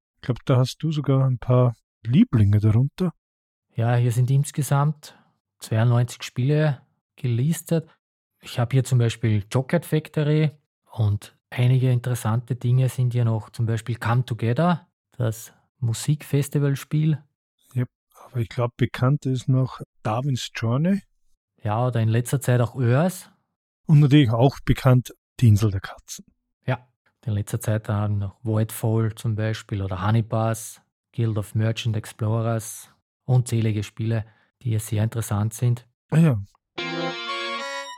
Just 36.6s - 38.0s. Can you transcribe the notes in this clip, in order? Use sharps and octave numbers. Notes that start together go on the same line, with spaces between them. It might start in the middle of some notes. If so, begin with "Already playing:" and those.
E3 A#3 C4 F4
C#5 C#6
C#4 B5 A#6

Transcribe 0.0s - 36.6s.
Ich glaube, da hast du sogar ein paar Lieblinge darunter. Ja, hier sind insgesamt 92 Spiele gelistet. Ich habe hier zum Beispiel Jocket Factory und einige interessante Dinge sind hier noch zum Beispiel Come Together, das Musikfestivalspiel. Aber ich glaube, bekannt ist noch Darwin's Journey Ja, oder in letzter Zeit auch Örs. und natürlich auch bekannt die Insel der Katzen. Ja, in letzter Zeit dann noch Voidfall zum Beispiel oder Honeypass, Guild of Merchant Explorers, unzählige Spiele, die sehr interessant sind, Ah Ja,